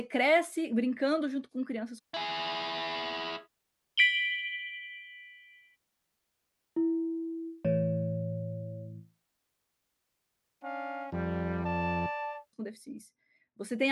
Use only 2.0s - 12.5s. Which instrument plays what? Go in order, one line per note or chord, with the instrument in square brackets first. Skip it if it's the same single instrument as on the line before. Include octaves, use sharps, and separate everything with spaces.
[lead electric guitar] E4 G#4
[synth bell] B6 D7 F#7 G7
[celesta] E4
[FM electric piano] A2 E3 [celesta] C#5
[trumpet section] C#4 D4 F5
[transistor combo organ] F2 [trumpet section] G3
[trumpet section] D5 A5